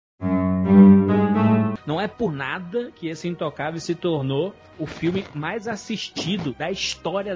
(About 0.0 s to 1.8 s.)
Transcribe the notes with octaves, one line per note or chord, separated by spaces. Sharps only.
F#2 F#3
G2 G3
G#2 G#3
A2 A3